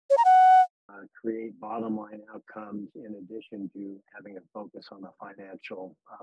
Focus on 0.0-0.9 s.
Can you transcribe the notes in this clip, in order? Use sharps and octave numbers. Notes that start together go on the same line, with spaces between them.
C#5
A#5
F#5